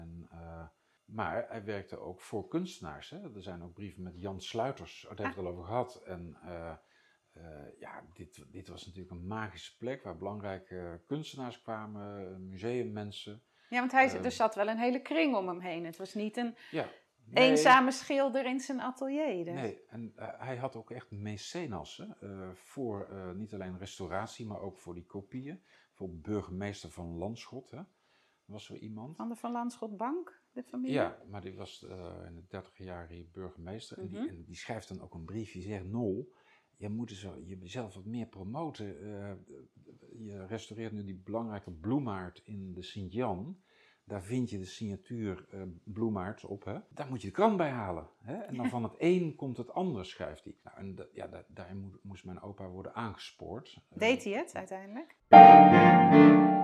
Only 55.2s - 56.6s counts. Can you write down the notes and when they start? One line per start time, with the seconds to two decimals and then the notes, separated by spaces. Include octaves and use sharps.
55.33 D3 F#3 A#3 D#4 F5 G5
55.71 G#2 F3 A#3 C#4 F4
56.09 D#3 F#3 A3 D4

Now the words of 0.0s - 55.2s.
En, eh, maar hij werkte ook voor kunstenaars. Hè? Er zijn ook brieven met Jan Sluiters, daar hebben we het al over gehad. En eh, ja, dit, dit was natuurlijk een magische plek waar belangrijke kunstenaars kwamen, museummensen. Ja, want hij, Ehm. er zat wel een hele kring om hem heen. Het was niet een Ja, nee, eenzame schilder in zijn atelier. Dus. Nee, en eh, hij had ook echt mecenassen eh, voor eh, niet alleen restauratie, maar ook voor die kopieën. Bijvoorbeeld burgemeester van Landschot, hè? was zo iemand. Van de Van Landschot Bank, de familie? Ja, maar die was in de dertig jaar hier burgemeester. en, Mhm. die, en die schrijft dan ook een brief. Die zegt, Nol, je moet zo, jezelf wat meer promoten. Je restaureert nu die belangrijke bloemaard in de Sint-Jan. Daar vind je de signatuur uh, Bloemaerts op. Hè? Daar moet je de krant bij halen. Hè? En dan van het een komt het ander, schrijft hij. Nou, en ja, daar, daarin moest mijn opa worden aangespoord. Deed hij het uiteindelijk?